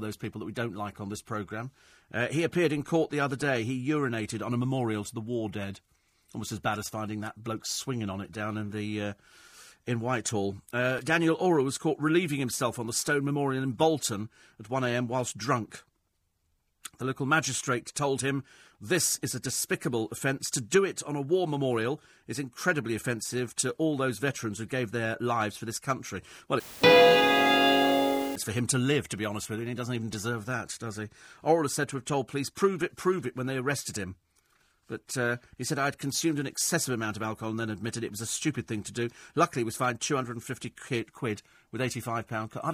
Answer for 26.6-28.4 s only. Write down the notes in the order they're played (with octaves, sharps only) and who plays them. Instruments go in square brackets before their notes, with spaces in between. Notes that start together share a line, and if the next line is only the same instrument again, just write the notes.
[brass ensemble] F#1 G#2 C#4 [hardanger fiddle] G#4 F5 [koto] B4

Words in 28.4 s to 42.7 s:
it's for him to live, to be honest with you, and he doesn't even deserve that, does he? Orrell is said to have told police, Prove it, prove it, when they arrested him. But uh, he said, I had consumed an excessive amount of alcohol and then admitted it was a stupid thing to do. Luckily, he was fined 250 quid with £85. I'd